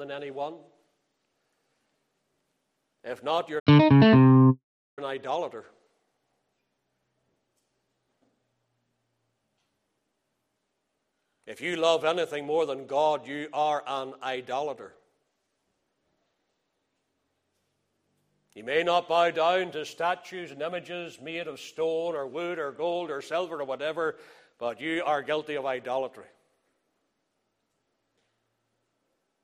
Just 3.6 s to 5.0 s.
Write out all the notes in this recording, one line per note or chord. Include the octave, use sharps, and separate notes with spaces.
D3
D#4
C#3
A3
C3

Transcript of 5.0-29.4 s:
an idolater. If you love anything more than God, you are an idolater. You may not bow down to statues and images made of stone or wood or gold or silver or whatever, but you are guilty of idolatry.